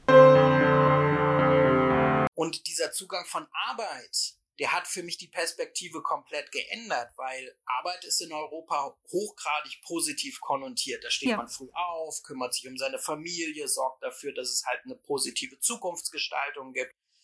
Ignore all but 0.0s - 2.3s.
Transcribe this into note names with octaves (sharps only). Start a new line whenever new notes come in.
D3 C4 C5
F2
D3
F2
D3
F2
C3
D2